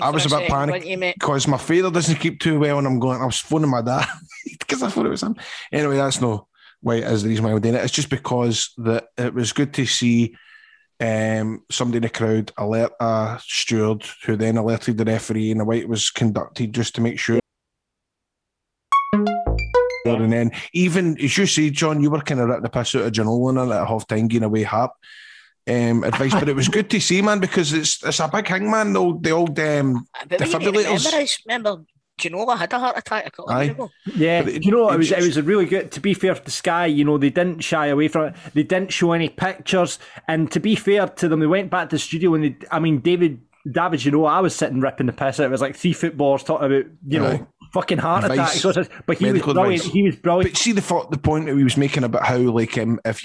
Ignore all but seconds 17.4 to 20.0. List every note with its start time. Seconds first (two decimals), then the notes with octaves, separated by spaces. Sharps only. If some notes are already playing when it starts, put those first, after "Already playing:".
18.92 C#6
19.13 G#3
19.27 F5
19.46 A1
19.59 D7
19.74 B4
19.90 C7